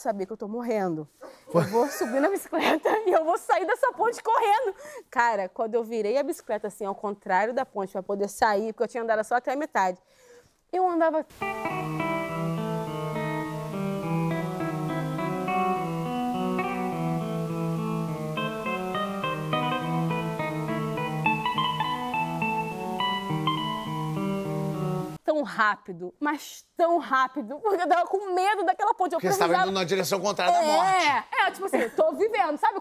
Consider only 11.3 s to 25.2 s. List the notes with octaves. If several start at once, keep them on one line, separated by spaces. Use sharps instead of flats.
A3 G4
E4
D#3 F#4
G3 E4
E3
A3
D#3
A3 D#4
D#3
G3
E3
F#3 E4
D#3 E4
C4 E4
F#3 E4
G3 F#4
E3
B3
F#3
F#4
B3 G4
E3
A3
E3
A3
D#3
A3 C5
F#3 C5
G3 D#5
D#3 C5
B3 D#5
B4
C5
E3
A3 B4
D#3 D#4
A3 E4
D#3 B4
A3 A5
B5
D#3 C6
B5
A5
B3 B5
E3 A5
A3 A5
F#3
G3 B5
D#3
C6
A3 B5
D#3
G3
D#3
F#3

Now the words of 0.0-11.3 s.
saber que eu tô morrendo. Eu vou subir na bicicleta e eu vou sair dessa ponte correndo. Cara, quando eu virei a bicicleta assim, ao contrário da ponte, pra poder sair, porque eu tinha andado só até a metade. Eu andava